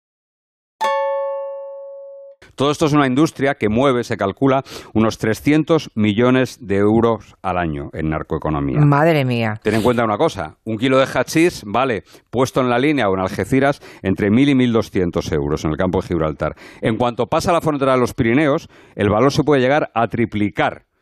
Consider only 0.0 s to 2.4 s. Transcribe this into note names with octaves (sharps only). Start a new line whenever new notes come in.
C#5 A5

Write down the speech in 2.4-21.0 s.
Todo esto es una industria que mueve, se calcula, unos 300 millones de euros al año en narcoeconomía. Madre mía. Ten en cuenta una cosa, un kilo de hachís vale, puesto en la línea o en Algeciras, entre 1.000 y 1.200 euros en el campo de Gibraltar. En cuanto pasa la frontera de los Pirineos, el valor se puede llegar a triplicar